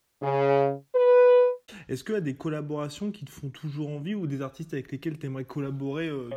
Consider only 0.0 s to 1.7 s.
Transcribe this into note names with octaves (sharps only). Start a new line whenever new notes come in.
C#3
B4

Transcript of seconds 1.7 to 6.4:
Est-ce qu'il y a des collaborations qui te font toujours envie ou des artistes avec lesquels tu aimerais collaborer euh, dans...